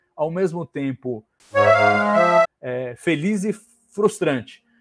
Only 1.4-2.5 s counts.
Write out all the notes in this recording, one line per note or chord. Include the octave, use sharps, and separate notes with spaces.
G#2 C#5
E5
G#2 F5
G#3
F3 E5